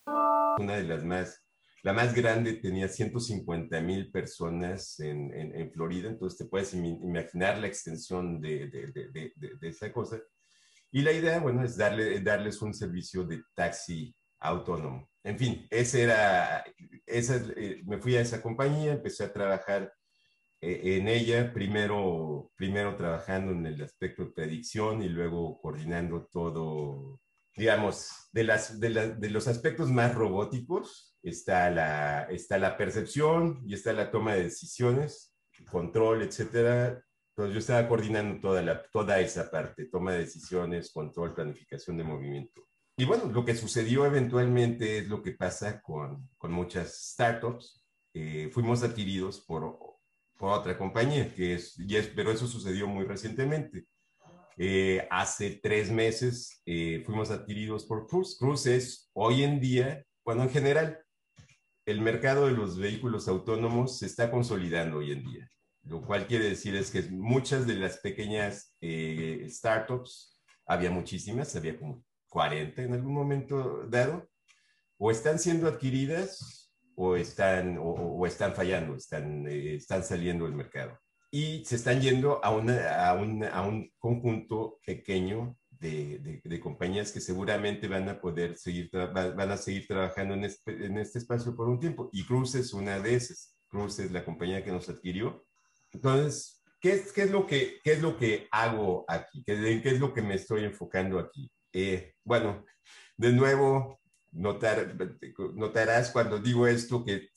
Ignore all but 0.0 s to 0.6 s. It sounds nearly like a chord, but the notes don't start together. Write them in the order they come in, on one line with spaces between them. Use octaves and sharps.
D4 E4 E5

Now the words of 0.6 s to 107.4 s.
una de las más la más grande tenía 150 mil personas en, Florida, entonces te puedes imaginar la extensión de, esa cosa. Y la idea, bueno, es darle, darles un servicio de taxi autónomo. En fin, ese era, eh, me fui a esa compañía, empecé a trabajar eh, en ella, primero, primero trabajando en el aspecto de predicción y luego coordinando todo, digamos, de, las, de, la, de los aspectos más robóticos, está la, está la percepción y está la toma de decisiones, control, etcétera. Entonces yo estaba coordinando toda, la, toda esa parte, toma de decisiones, control, planificación de movimiento. Y bueno, lo que sucedió eventualmente es lo que pasa con, con muchas startups. Eh, fuimos adquiridos por, por, otra compañía, que es, y es, pero eso sucedió muy recientemente. Eh, hace tres meses eh, fuimos adquiridos por Cruise. Cruise es hoy en día, bueno, en general, el mercado de los vehículos autónomos se está consolidando hoy en día. lo cual quiere decir es que muchas de las pequeñas eh, startups, había muchísimas, había como 40 en algún momento dado, o están siendo adquiridas o están, o, están fallando, están, están saliendo del mercado. Y se están yendo a, una, a, a un conjunto pequeño de, de, compañías que seguramente van a poder seguir, van a seguir trabajando en este, en este espacio por un tiempo. Y Cruz es una de esas. Cruz es la compañía que nos adquirió. Entonces, ¿qué es, qué es, lo, que, qué es lo que hago aquí? ¿Qué, qué es lo que me estoy enfocando aquí? Eh, bueno, de nuevo, notar, notarás cuando digo esto que,